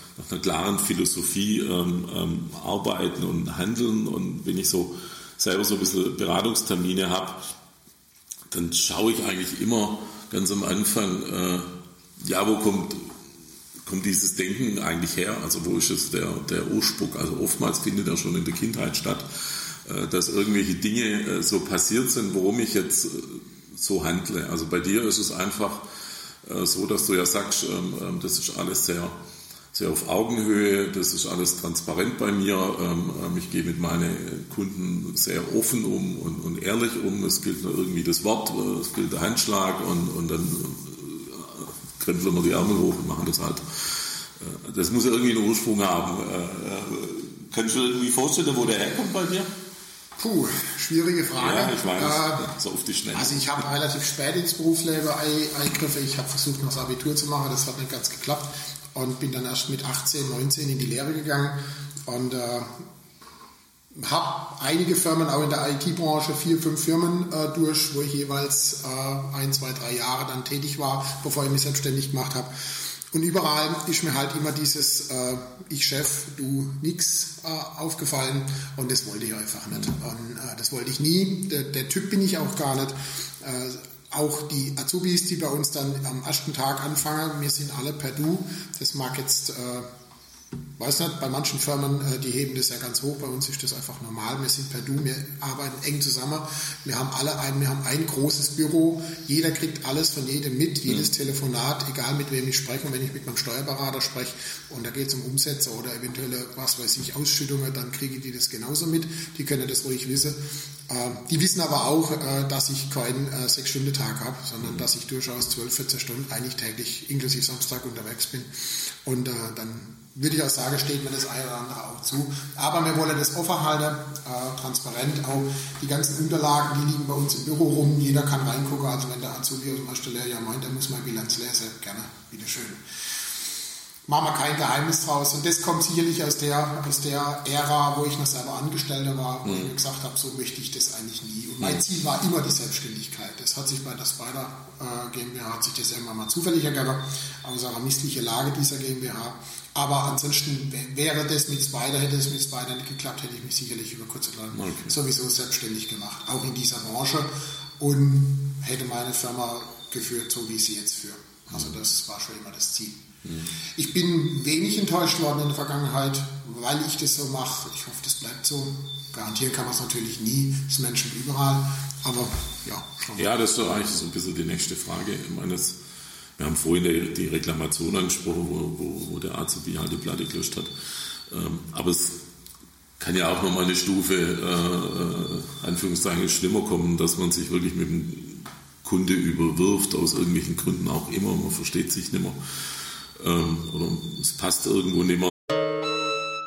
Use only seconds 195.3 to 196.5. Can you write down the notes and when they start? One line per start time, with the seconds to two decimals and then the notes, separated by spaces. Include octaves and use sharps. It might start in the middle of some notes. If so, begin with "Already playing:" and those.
195.50 D#3 A4 C#5
195.83 E6